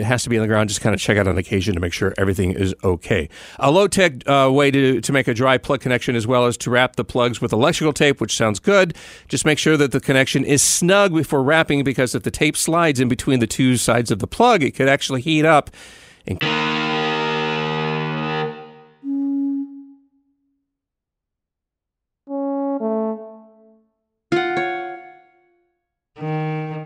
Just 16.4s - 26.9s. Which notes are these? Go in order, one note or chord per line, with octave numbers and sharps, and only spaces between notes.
D#3 A#3
C#4
C#4
A3
F4 F#5
C#5
D#3